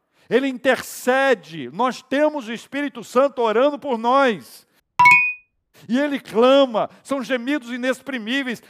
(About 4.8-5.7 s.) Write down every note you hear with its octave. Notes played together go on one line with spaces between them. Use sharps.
B5
C#7
D#7